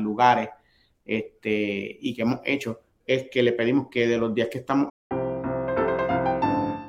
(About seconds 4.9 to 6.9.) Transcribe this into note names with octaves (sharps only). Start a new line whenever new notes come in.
C2 C3 F3 G4
C2 C3 F3
C5
C2 C3 F3 A4
C5
C5
C2 C3 F3 F5
G5
A1 G2 D3 F3 A5